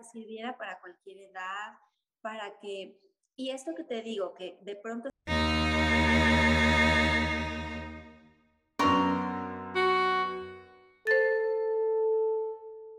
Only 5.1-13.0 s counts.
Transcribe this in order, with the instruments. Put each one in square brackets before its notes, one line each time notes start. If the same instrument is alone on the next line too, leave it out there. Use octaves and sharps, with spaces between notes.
[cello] D#2 D#4
[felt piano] F#2 B3 D4 [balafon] C#4 C#6 [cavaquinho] A#4 A#5 C6
[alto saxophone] F#4
[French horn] A4 [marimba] C5 A6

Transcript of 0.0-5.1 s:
sirviera para cualquier edad, para que, y esto que te digo, que de pronto